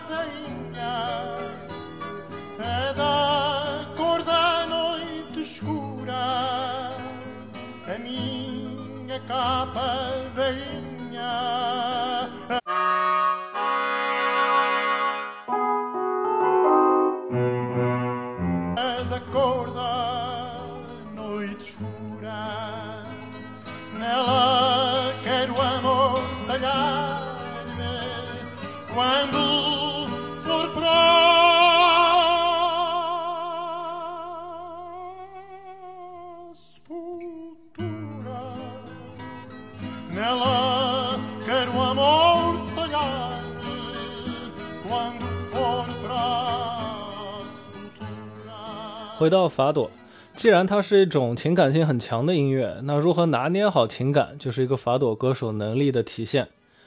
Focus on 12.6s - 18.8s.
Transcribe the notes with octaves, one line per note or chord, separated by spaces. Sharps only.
F#3 C#5 D#5
G#3 B3 C#4
B3 G#4
F#4
A4
F#4 A4 B4 C5
C4 D#4 C5
B2
B2
F2